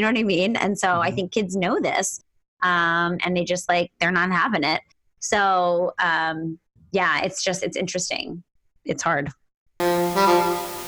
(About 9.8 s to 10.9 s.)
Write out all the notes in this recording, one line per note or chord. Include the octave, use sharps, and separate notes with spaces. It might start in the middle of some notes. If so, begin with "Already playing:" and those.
Already playing: F3
G3
F3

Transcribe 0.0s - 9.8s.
know what I mean. And so mm-hmm. I think kids know this, um, and they just like they're not having it. So um, yeah, it's just it's interesting. It's hard.